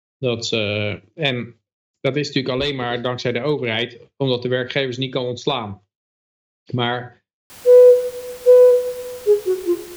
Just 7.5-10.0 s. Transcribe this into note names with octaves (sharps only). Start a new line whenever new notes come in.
B4
B4
G#4
F#4
F4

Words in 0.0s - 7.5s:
dat, uh, en dat is natuurlijk alleen maar dankzij de overheid, omdat de werkgevers niet kan ontslaan. Maar